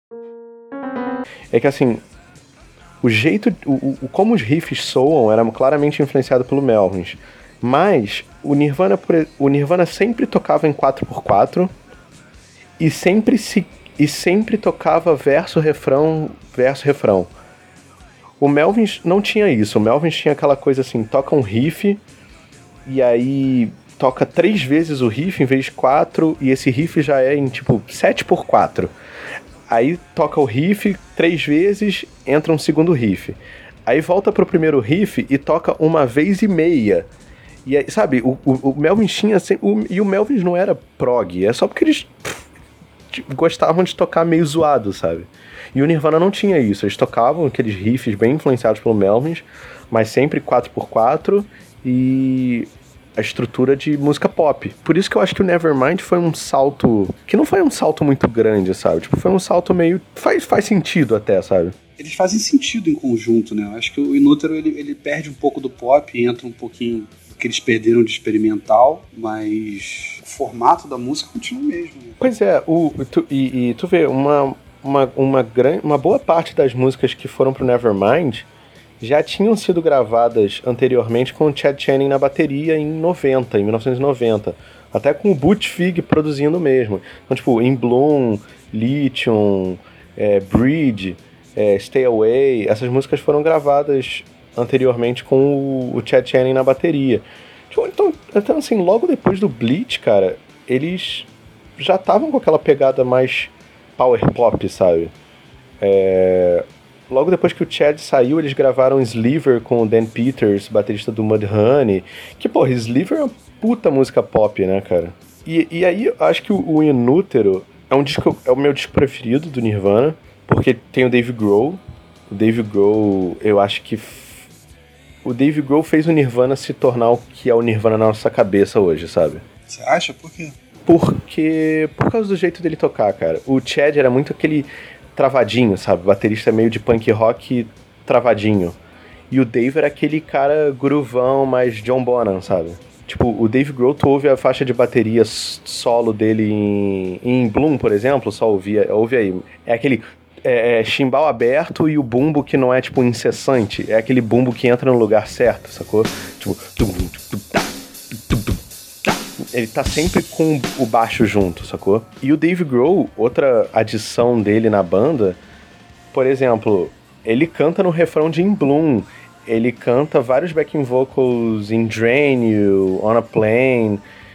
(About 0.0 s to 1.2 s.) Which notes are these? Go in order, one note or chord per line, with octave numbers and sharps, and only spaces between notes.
A#3
C#4
C4
B3
C4